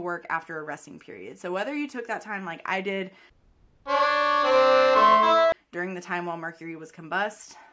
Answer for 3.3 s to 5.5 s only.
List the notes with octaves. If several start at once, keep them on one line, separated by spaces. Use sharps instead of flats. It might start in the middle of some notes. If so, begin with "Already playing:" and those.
D4 C#5
C4 D4
A3 C6
E4